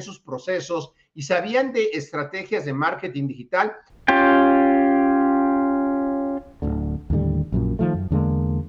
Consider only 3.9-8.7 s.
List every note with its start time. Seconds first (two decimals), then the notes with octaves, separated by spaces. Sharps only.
4.08 C#4 F4 G4 G5
6.62 D1 G#1 D2 D3
7.10 D#2 A2 D3 G3
7.52 A#1 F#2 A#2
7.79 D#3 F3 A3
7.94 F#2
8.11 E2 D3 G#3 A#3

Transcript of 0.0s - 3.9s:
sus procesos y sabían de estrategias de marketing digital,